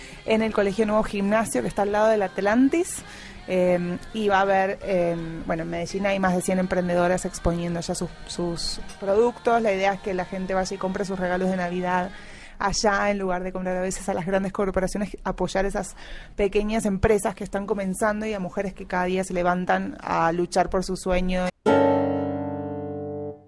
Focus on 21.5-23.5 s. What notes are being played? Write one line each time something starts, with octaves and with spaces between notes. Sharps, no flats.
G2 D3 C#4 D#4 A4 A#4